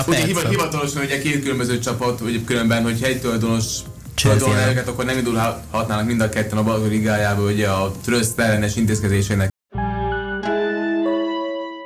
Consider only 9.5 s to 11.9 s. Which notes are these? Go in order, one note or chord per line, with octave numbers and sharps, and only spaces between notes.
A#1 G3 G#5
F#6
G#3 E4 G#4 A5
C#5 B5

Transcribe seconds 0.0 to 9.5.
a percben. hivatalosan ugye két különböző csapat, ugye különben, hogy helytulajdonos Chelsea tulajdonelőket, akkor nem indulhatnának mind a ketten a Balgó ligájába, ugye a Tröszt ellenes intézkedésének